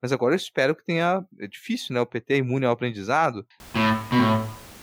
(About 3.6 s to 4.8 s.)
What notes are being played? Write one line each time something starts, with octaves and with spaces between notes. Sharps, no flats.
A2
B2
A2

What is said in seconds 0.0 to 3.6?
Mas agora eu espero que tenha, é difícil, né, o PT é imune ao aprendizado,